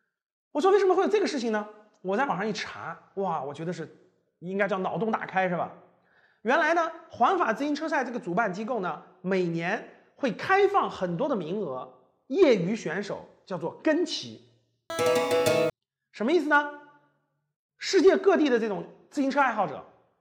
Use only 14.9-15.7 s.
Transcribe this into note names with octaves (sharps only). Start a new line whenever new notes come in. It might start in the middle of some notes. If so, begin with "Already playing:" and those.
Already playing: E4
E3
D#4
E2 C#4
E3
D#3 A3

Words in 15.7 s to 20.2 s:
什么意思呢？世界各地的这种自行车爱好者